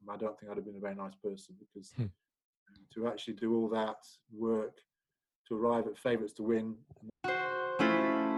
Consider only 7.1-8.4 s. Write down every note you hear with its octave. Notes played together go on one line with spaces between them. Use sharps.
F#4 C5
A3 C#4 E4 F4 A4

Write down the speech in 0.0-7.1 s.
I don't think I'd have been a very nice person because hmm to actually do all that work to arrive at favourites to win and